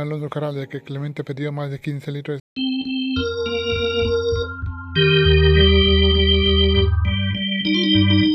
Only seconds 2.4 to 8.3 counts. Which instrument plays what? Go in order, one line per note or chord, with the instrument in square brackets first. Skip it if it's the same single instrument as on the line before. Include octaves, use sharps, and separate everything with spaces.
[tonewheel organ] C4
C4
F2 A#4
A#3
F2
F2
F2
F2
D#3 G4
D#2
G3
D#2
G3
D#2
G2
G3
G3
G3 D#4
F4
D#4
G2
D#4